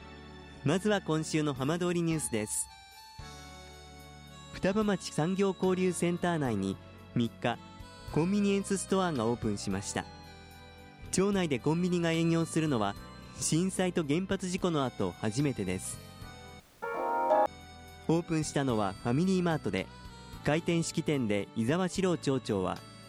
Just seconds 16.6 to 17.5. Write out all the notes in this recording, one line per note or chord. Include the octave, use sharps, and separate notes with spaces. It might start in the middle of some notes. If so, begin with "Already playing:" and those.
A4 A#4 C#5
C4 D#4 F4
D4 F#4 D#5 E5 G#5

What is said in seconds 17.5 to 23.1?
オープンしたのはファミリーマートで開店式典で伊沢史郎町長は